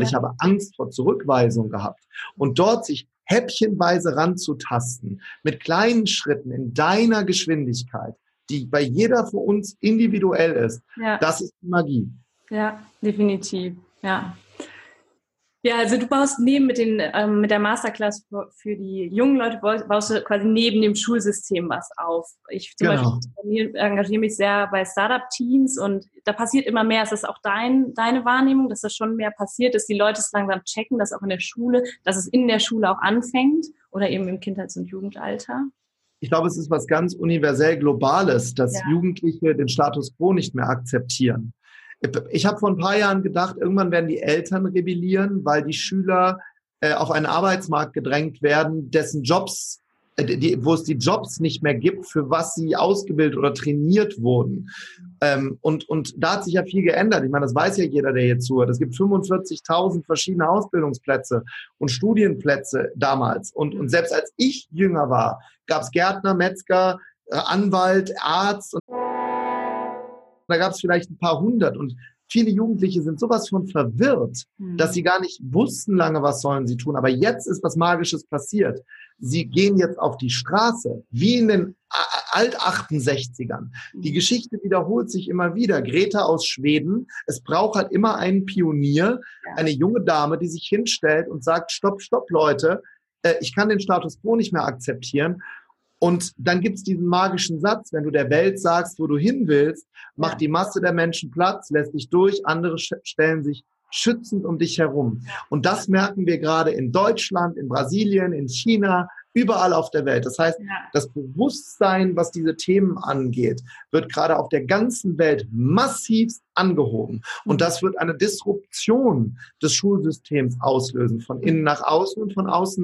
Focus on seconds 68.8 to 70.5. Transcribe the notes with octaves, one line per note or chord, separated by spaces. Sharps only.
D2 A2 B3